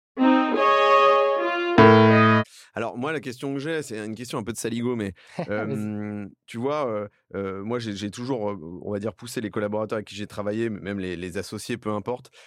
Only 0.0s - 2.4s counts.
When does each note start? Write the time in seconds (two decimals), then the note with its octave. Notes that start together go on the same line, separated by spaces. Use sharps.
0.18 C4 D#4
0.54 G#4 C#5 D#5
1.39 F4
1.78 A2 A#4
2.10 D#5